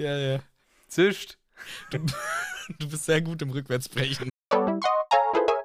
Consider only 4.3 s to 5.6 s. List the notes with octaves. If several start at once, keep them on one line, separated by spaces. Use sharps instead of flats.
G3 B3 A4 B4 C#5 D5
G3 E4
D#5 F#5 C6 C#6
A4 C#5 F5 G#5 A#5
E4 F4 G#4 A4 B4 C5
G#4 A#4 C#5 E5 G#5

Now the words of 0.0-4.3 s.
Ja, ja. Zischt. Du bist sehr gut im Rückwärtssprechen,